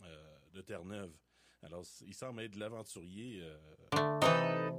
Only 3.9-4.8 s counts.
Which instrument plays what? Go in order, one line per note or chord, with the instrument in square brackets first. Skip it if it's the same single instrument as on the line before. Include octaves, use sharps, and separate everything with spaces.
[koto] D3 A3
[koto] C3 E3 [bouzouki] D#4 A4 B4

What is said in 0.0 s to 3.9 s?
de Terre-Neuve. Alors, il semble être l'aventurier